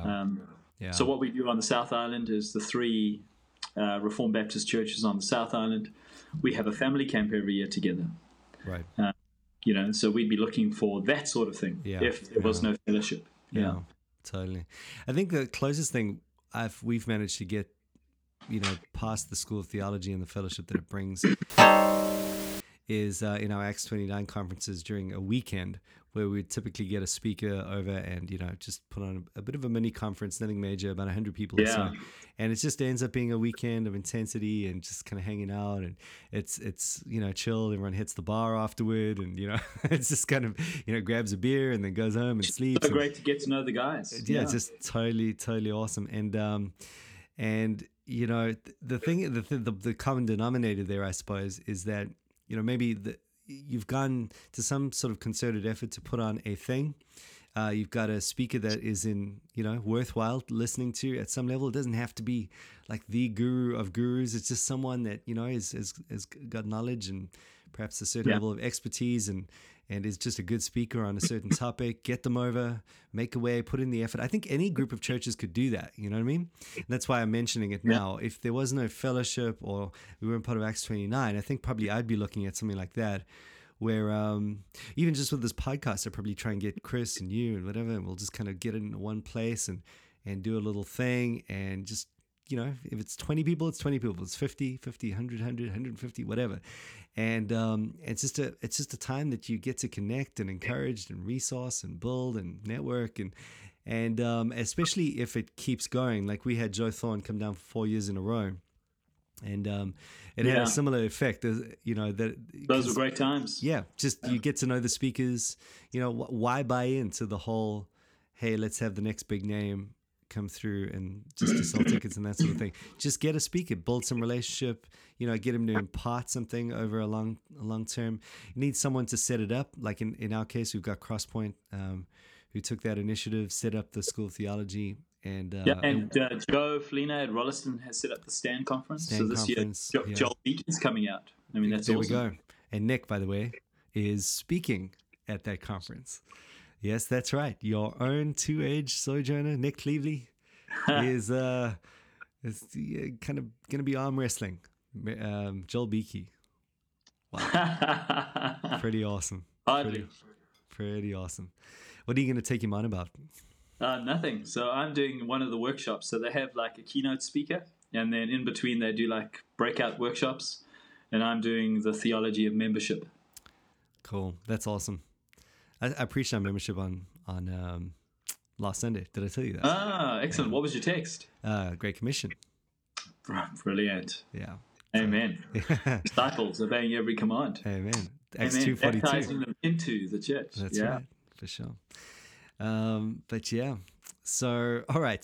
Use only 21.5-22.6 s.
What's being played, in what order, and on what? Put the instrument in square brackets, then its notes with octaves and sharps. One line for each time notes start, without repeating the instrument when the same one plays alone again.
[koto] G3 D#4 A4 C5 C#5